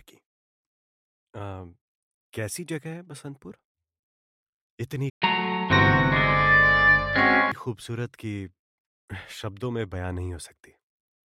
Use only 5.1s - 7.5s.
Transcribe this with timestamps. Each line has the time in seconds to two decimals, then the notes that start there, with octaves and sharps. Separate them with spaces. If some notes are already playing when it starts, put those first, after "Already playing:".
5.23 F#3 A3 A#5
5.70 G1 A2 C3 E3 F#4 C5 A#6
6.12 D3 G#3 D5
7.16 G#3 C4 C#4 F#4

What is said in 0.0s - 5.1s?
की। आ, कैसी जगह है बसंतपुर? इतनी